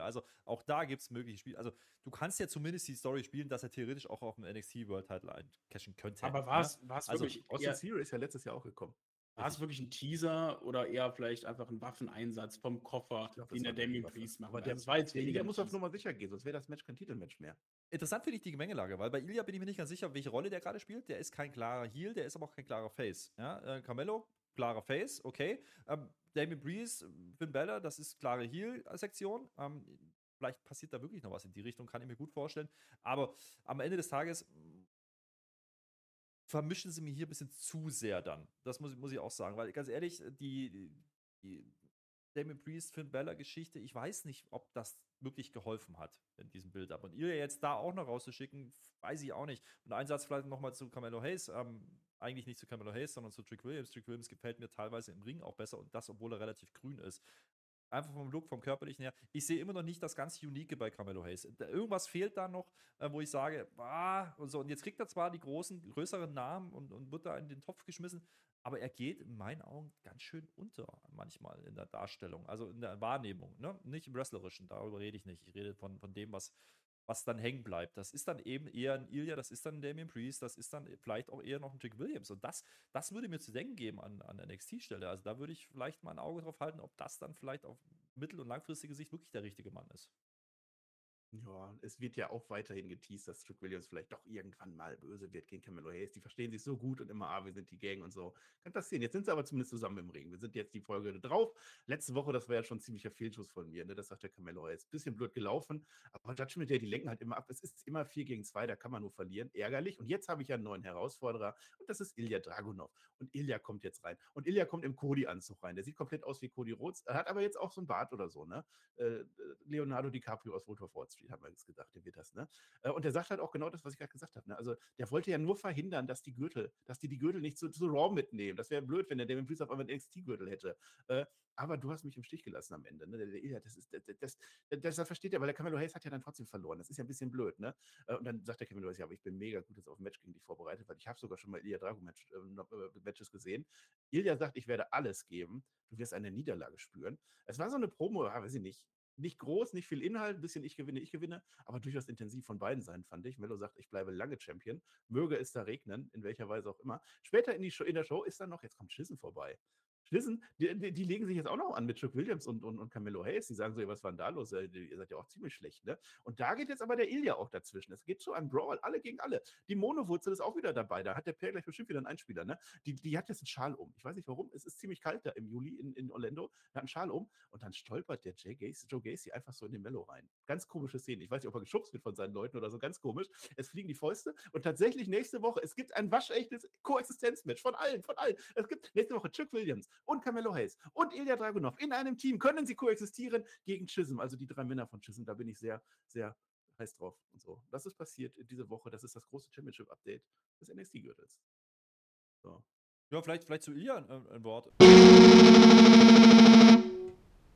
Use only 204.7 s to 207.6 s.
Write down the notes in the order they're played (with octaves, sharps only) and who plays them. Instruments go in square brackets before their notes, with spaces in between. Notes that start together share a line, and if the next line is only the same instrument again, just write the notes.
[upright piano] F#3 [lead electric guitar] A3 A#3